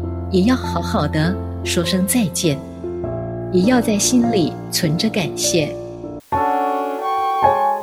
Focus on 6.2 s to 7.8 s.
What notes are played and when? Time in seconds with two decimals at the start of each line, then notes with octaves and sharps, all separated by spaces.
6.32 C#4 D4 F#4 A4 A5
7.01 G5 C#6
7.42 G#3 C#5 G#5 A5